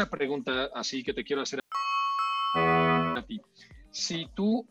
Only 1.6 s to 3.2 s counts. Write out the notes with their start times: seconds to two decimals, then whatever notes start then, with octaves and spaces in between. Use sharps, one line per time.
1.72 C#6 E6
2.19 E6
2.55 E2 B3 B4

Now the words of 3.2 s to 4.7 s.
a ti. Si tú